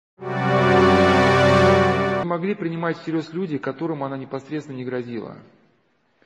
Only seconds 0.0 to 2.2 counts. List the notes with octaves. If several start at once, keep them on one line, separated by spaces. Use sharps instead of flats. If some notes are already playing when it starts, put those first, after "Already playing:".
F#2 C3 G3 F#4 D5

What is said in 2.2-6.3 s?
могли принимать всерьез люди, которым она непосредственно не грозила.